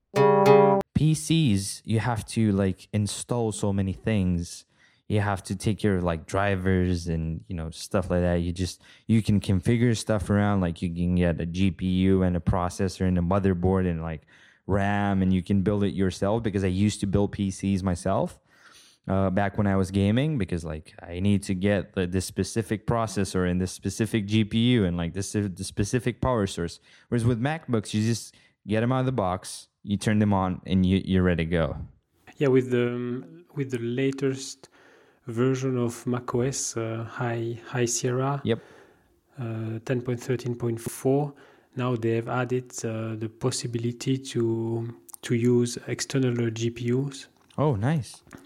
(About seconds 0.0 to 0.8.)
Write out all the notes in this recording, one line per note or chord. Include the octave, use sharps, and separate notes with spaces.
C#3 G3
C#3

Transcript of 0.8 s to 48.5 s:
PCs, you have to like install so many things. You have to take your like drivers and you know stuff like that. You just you can configure stuff around like you can get a GPU and a processor and a motherboard and like RAM and you can build it yourself because I used to build PCs myself. Uh, back when I was gaming because like I need to get the, this specific processor and this specific GPU and like this the specific power source. Whereas with MacBooks, you just get them out of the box, you turn them on, and you, you're ready to go. Yeah, with the with the latest version of macOS uh, High High Sierra. Yep. Uh, 10.13.4. Now they have added uh, the possibility to to use external GPUs Oh, nice.